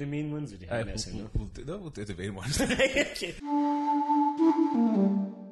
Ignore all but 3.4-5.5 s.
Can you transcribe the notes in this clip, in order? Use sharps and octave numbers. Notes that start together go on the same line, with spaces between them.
D4
E4
D4
D4
A#3
A3
G3